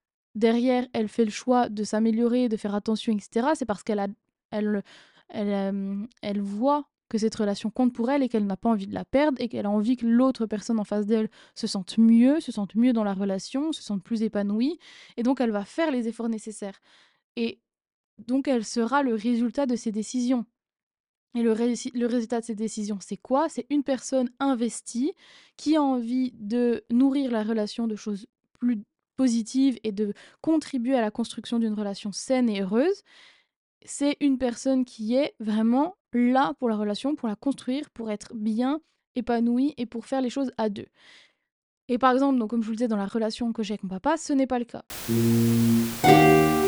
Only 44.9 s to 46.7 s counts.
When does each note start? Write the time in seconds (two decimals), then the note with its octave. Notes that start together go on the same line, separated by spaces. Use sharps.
45.08 A#2
46.04 D#2 G4 F5 F#5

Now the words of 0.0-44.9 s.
derrière, elle fait le choix de s'améliorer, de faire attention, etc., c'est parce qu'elle a, elle, elle, elle voit que cette relation compte pour elle et qu'elle n'a pas envie de la perdre et qu'elle a envie que l'autre personne en face d'elle se sente mieux, se sente mieux dans la relation, se sente plus épanouie. Et donc, elle va faire les efforts nécessaires. Et donc, elle sera le résultat de ses décisions. Et le, le résultat de ces décisions, c'est quoi? C'est une personne investie qui a envie de nourrir la relation de choses plus positives et de contribuer à la construction d'une relation saine et heureuse c'est une personne qui est vraiment là pour la relation, pour la construire, pour être bien épanouie et pour faire les choses à deux. Et par exemple, donc comme je vous le disais, dans la relation que j'ai avec mon papa, ce n'est pas le cas.